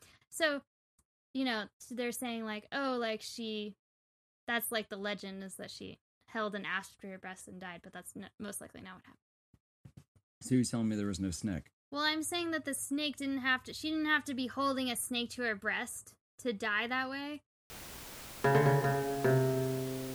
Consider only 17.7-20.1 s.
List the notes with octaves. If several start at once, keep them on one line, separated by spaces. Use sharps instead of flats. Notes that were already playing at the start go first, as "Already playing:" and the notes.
C#3
D3
C#3
C#3
C3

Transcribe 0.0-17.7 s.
So, you know, they're saying like, oh, like she, that's like the legend is that she held an asp to her breast and died, but that's n- most likely not what happened. So you're telling me there was no snake? Well, I'm saying that the snake didn't have to. She didn't have to be holding a snake to her breast to die that way.